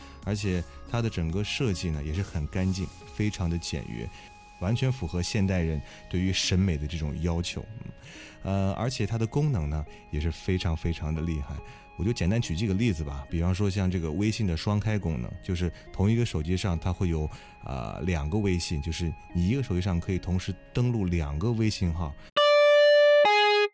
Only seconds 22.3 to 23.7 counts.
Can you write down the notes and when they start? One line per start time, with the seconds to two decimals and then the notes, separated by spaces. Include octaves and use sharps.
22.37 D5
23.25 G#4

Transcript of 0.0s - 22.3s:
而且它的整个设计呢也是很干净，非常的简约。完全符合现代人对于审美的这种要求，呃，而且它的功能呢也是非常非常的厉害。我就简单举几个例子吧，比方说像这个微信的双开功能，就是同一个手机上它会有啊、两个微信，就是你一个手机上可以同时登录两个微信号，